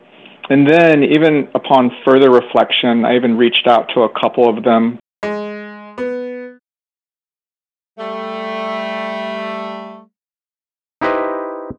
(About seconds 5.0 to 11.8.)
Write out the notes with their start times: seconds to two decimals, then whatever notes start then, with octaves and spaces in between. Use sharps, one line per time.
5.23 G#3
5.98 B3
7.99 G3 A3
11.01 D#4 E4 G4 B4 C5 D#5